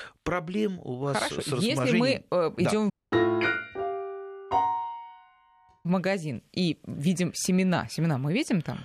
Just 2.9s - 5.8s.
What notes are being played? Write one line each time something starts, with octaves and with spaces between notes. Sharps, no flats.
A2 A3 F4 E6 A#6
F6 F#6 A#6 C7 D7
G4 F5
F#5 A#5 C6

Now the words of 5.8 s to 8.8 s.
в магазин и видим семена, семена мы видим там?